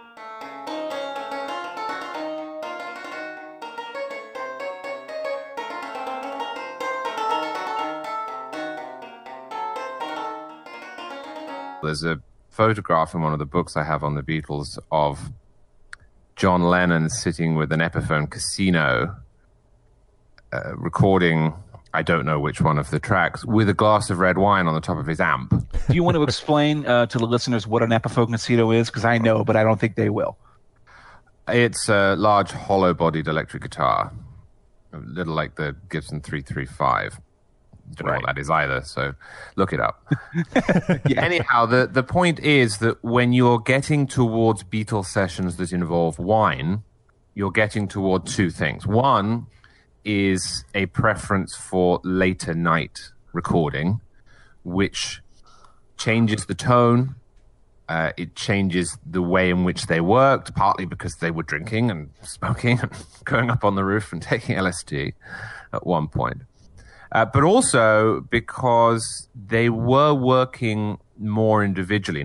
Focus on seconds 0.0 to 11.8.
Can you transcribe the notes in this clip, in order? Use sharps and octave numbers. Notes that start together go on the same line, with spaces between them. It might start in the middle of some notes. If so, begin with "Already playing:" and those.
Already playing: A#3
A3
C#3
F3 D#4
C#3 C#4
A3 C#4
C#4
C#3
F4
F3
A4
C#3 F#4
F4
D#3 D#4
D#3
A#3 F4
F4
A#3
F#4
F4
D#3 F#4
D#3
A#3 A#4
A#4
A#3
C#5
A3 C#5
C3 C5
F#3 C#5
C3 C#5
C#3 D#5
C#5
C#3
A3 A#4
F4
A3 C#4
C4
A#3 C4
C#4
C3
A#4
F3 C5
C3 C5
A3 A#4
A4
D#3 A#4
A4
F#3 F#4
A4
D#3 A#4
A3 A4
C3
D#3 F#4
C3
A#3
C3
F#3 A4
C3 C5
D#3 A#4
F#4
A4
D#3
A#3
F4
A#3
F#4
A#3 F4
C#4
C#3 D#4
D#4
F#3 C#4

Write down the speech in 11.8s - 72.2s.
There's a photograph in one of the books I have on the Beatles of John Lennon sitting with an Epiphone Casino, uh, recording, I don't know which one of the tracks, with a glass of red wine on the top of his amp. Do you want to explain uh, to the listeners what an Epiphone Casino is? Because I know, but I don't think they will. It's a large hollow bodied electric guitar, a little like the Gibson 335. Don't know what that is either, so look it up. Anyhow, the, the point is that when you're getting towards Beatles sessions that involve wine, you're getting toward two things. One is a preference for later night recording, which changes the tone. Uh, it changes the way in which they worked, partly because they were drinking and smoking and going up on the roof and taking LSD at one point. Uh, but also because they were working more individually.